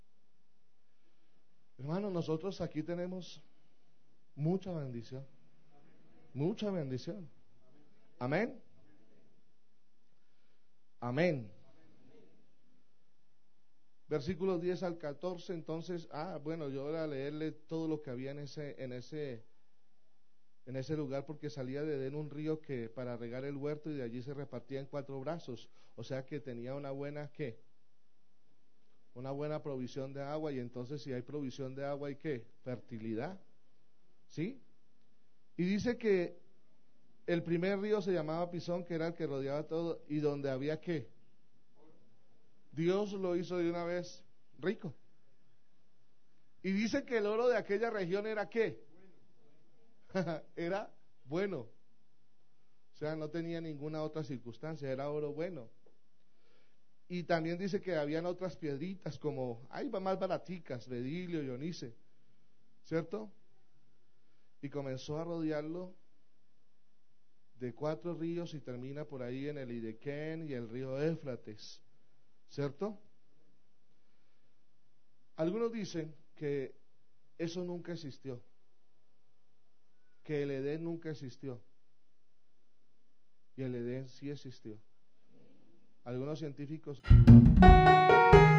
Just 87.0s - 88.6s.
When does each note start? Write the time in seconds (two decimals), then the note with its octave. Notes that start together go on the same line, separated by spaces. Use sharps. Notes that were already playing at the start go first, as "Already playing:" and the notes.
87.10 A#2
87.27 A#2
87.45 D#3
87.56 F#3
87.62 F#4
87.68 D#3
87.86 F#4
88.09 A#4
88.32 D#3 G#4